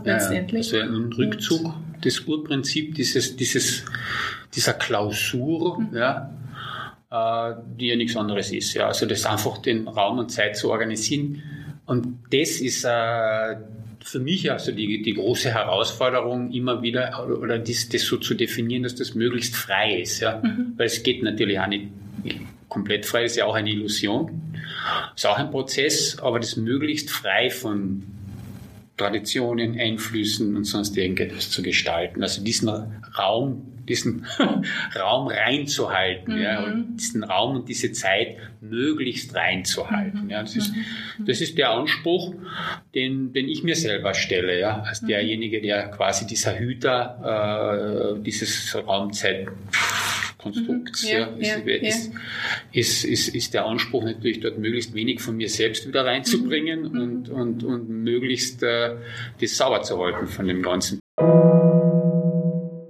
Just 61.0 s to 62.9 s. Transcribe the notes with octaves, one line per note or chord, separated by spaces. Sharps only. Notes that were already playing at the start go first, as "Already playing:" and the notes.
E3 F3 B4 D#5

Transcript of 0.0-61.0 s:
letztendlich. Ja, also ein Rückzug, und das Urprinzip dieses, dieses, dieser Klausur, mhm. ja, äh, die ja nichts anderes ist. Ja. Also das einfach den Raum und Zeit zu organisieren. Und das ist äh, für mich also die, die große Herausforderung, immer wieder oder, oder das, das so zu definieren, dass das möglichst frei ist. Ja. Mhm. Weil es geht natürlich auch nicht komplett frei, ist ja auch eine Illusion. Ist auch ein Prozess, aber das möglichst frei von Traditionen, Einflüssen und sonst irgendetwas zu gestalten. Also diesen Raum, diesen Raum reinzuhalten, mhm. ja, und diesen Raum und diese Zeit möglichst reinzuhalten. Mhm. Ja, das ist, mhm. das ist der Anspruch, den, den ich mir selber stelle, ja, als mhm. derjenige, der quasi dieser Hüter äh, dieses Raumzeit Konstrukts. Mhm. Ja, ja, ist, ist, ist, ist, der Anspruch natürlich dort möglichst wenig von mir selbst wieder reinzubringen mhm. und, und, und möglichst äh, das sauber zu halten von dem Ganzen.